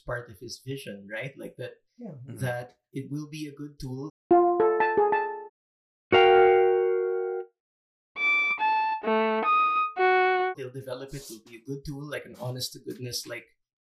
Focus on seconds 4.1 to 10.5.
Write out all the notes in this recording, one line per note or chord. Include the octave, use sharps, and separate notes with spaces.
F4
A4
A5
G#4
A5
F#4 A#4 F5 G5
D6
A5
A3
D#6
F#4